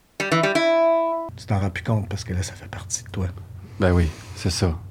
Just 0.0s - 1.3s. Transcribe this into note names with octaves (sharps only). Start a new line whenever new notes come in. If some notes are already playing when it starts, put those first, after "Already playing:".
G3
E3
G3
E4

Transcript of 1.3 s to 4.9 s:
Tu t'en rends plus compte parce que là, ça fait partie de toi. Ben oui, c'est ça.